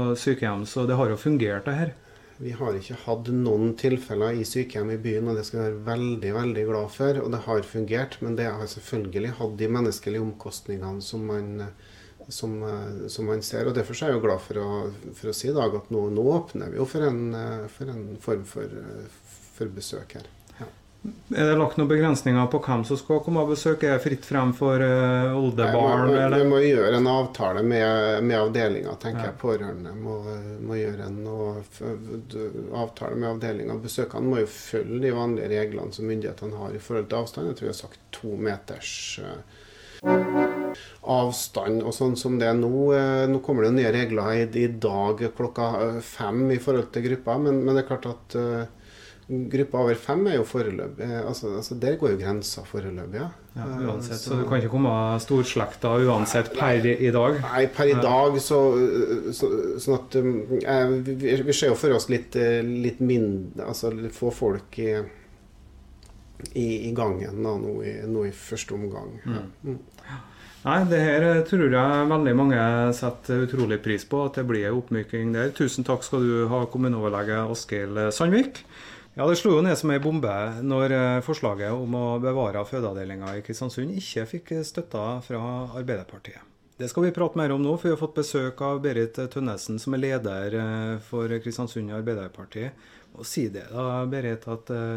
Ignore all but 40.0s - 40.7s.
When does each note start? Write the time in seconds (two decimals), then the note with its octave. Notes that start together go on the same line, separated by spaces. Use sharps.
40.05 B2 F#3 D4
40.34 B2 F#3 D4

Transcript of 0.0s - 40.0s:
sykehjem, så det har jo fungert, det her. Vi har ikke hatt noen tilfeller i sykehjem i byen, og det skal jeg være veldig veldig glad for. Og det har fungert, men det har selvfølgelig hatt de menneskelige omkostningene som man som, eh, som, man ser. og Derfor er jeg jo glad for å, for å si i dag at nå, nå, åpner vi jo for en, eh, for en form for, for besøk her. Er det lagt noen begrensninger på hvem som skal komme og besøke? Er det fritt frem for uh, oldebarn? Vi må, gjøre en avtale med, med avdelinga, tenker ja. jeg. Pårørende må, må, gjøre en avtale med avdelinga. Besøkene må jo følge de vanlige reglene som myndighetene har i forhold til avstand. Jeg tror jeg har sagt to meters uh,